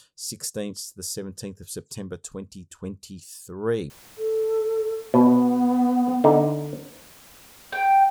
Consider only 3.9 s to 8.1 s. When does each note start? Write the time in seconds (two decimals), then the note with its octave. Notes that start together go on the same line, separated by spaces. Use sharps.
4.18 A4
5.14 B2 B3
6.24 D3 D#4
7.72 G5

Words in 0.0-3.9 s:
16th to the 17th of September 2023.